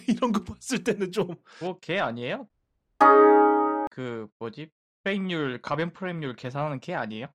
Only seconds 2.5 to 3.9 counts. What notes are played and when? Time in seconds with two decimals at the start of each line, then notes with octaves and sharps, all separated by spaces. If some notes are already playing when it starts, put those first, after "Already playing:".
3.00 C#4 D#4 G#4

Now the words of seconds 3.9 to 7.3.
그 뭐지? 프레임률, 가변 프레임률 계산하는 걔 아니에요?